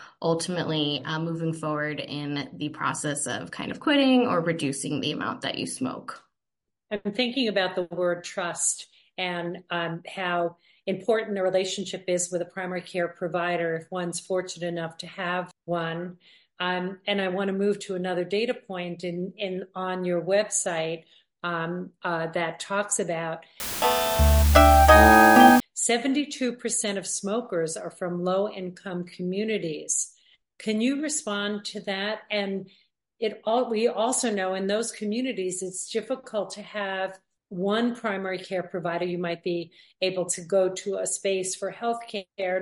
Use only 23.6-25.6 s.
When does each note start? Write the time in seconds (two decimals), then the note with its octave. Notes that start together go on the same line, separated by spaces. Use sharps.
23.82 A3 B3
24.19 D2
24.55 D4 E5 G5
24.88 A2 D#4 F#4 D#5 G#5
25.36 B3 G4 G5